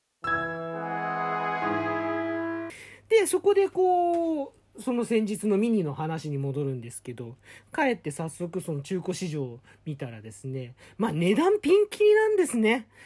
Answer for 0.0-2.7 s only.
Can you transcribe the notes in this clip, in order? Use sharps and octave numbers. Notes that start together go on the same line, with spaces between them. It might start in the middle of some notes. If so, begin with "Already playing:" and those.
E3 E6 G#6
G#3 C4 G#4 F#5
G#2 E4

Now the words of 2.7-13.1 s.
で、そこでこう、その先日のミニの話に戻るんですけど、帰って早速その中古市場を見たらですね、まあ値段ピンキリなんですね。